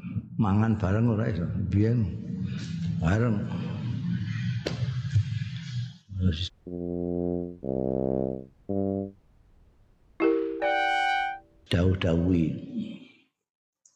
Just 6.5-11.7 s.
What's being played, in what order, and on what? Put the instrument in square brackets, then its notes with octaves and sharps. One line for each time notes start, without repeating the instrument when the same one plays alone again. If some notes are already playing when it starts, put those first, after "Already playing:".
[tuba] F2
C2
G2
[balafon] E4 G4 A#4
[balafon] D5 [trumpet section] F#5 G5